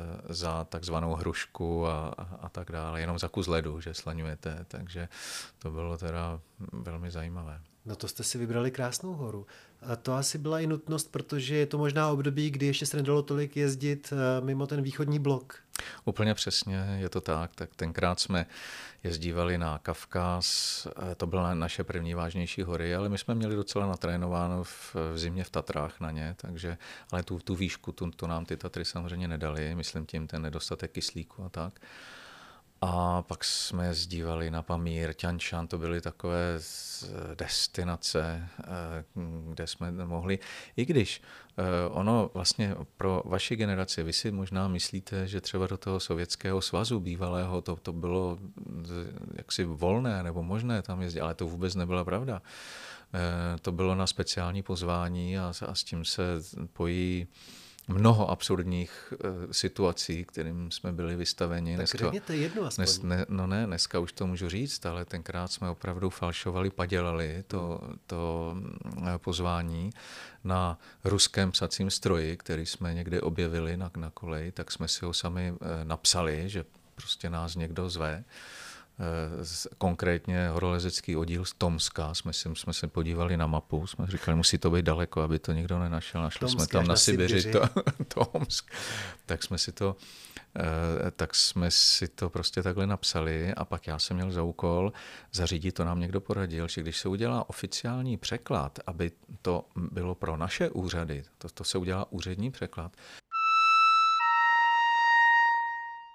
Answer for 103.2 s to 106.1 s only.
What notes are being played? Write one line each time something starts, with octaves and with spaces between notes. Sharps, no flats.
E6
A#5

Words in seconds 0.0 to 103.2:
za takzvanou hrušku a, a, a tak dále, jenom za kus ledu, že slaňujete, takže to bylo teda velmi zajímavé. No to jste si vybrali krásnou horu. A to asi byla i nutnost, protože je to možná období, kdy ještě se nedalo tolik jezdit eh, mimo ten východní blok. Úplně přesně, je to tak. Tak tenkrát jsme jezdívali na Kavkaz, eh, to byla naše první vážnější hory, ale my jsme měli docela natrénováno v, v zimě v Tatrách na ně, takže, ale tu, tu výšku, tu, to nám ty Tatry samozřejmě nedali, myslím tím ten nedostatek kyslíku a tak. A pak jsme zdívali na Pamír, Tianšan, to byly takové destinace, eh, kde jsme mohli, i když eh, ono vlastně pro vaši generaci, vy si možná myslíte, že třeba do toho sovětského svazu bývalého to, to bylo jaksi volné nebo možné tam jezdit, ale to vůbec nebyla pravda. Eh, to bylo na speciální pozvání a, a s tím se pojí mnoho absurdních uh, situací, kterým jsme byli vystaveni. Tak dneska, řekněte jednu aspoň. Dnes, ne, no ne, dneska už to můžu říct, ale tenkrát jsme opravdu falšovali, padělali to, to eh, pozvání na ruském psacím stroji, který jsme někde objevili na, na koleji, tak jsme si ho sami uh, napsali, že prostě nás někdo zve. Eh, konkrétně horolezecký oddíl z Tomska, jsme, si, jsme se podívali na mapu, jsme říkali, musí to být daleko, aby to nikdo nenašel, našli Tomsk, jsme tam na, na Sibiři, to, Tomsk, tak jsme si to eh, tak jsme si to prostě takhle napsali a pak já jsem měl za úkol zařídit, to nám někdo poradil, že když se udělá oficiální překlad, aby to bylo pro naše úřady, to, to se udělá úřední překlad,